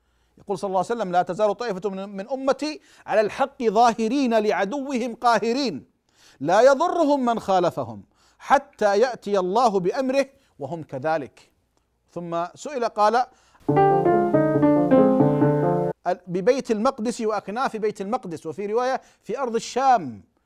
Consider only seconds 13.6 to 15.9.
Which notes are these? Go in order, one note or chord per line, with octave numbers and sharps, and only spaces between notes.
D3
G4
F3
F4
G#3
D3 D#4
D3
D4
F3
C4
G#3
D3
D3
F3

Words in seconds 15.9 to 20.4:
ببيت المقدس وأكناف بيت المقدس وفي رواية في أرض الشام.